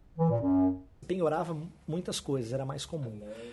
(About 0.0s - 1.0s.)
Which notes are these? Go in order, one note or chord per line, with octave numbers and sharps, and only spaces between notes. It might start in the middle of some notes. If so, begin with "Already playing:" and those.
E3
A#2
F#2